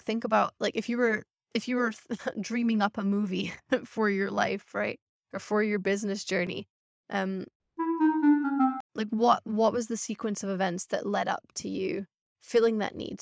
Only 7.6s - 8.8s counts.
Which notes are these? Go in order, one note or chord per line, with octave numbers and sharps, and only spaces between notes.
E4
D#4
D4
C#4
C4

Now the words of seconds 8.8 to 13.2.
like what what was the sequence of events that led up to you filling that need.